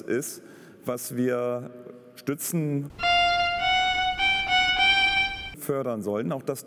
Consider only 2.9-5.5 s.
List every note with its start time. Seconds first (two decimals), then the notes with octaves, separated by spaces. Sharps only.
3.01 F5
3.60 F#5
4.19 G5
4.49 F#5
4.79 G5